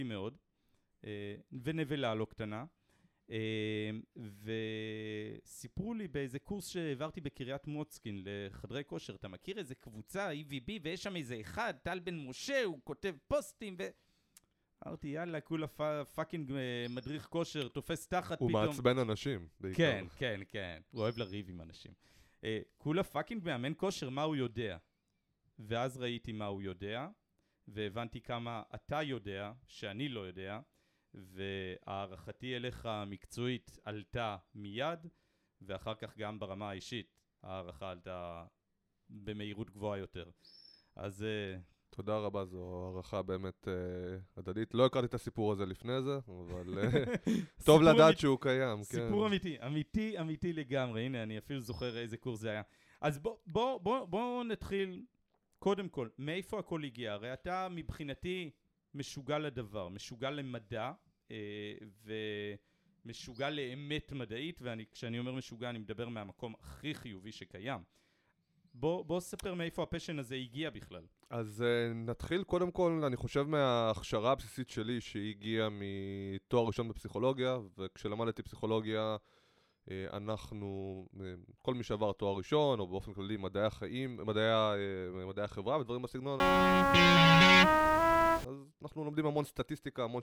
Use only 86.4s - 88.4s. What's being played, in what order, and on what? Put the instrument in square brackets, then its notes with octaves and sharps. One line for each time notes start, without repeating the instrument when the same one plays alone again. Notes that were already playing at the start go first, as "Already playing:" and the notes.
Already playing: [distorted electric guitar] F#3 [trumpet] C#4
[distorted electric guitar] F3
E3
F#3
[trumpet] D#4
E4